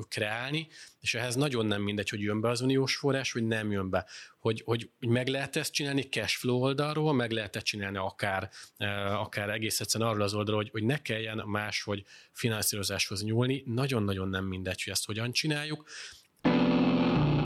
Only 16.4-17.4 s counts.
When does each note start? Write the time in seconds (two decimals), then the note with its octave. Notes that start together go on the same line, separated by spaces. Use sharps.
16.45 F1 F2 B3 D4
17.15 E1 A#1 D3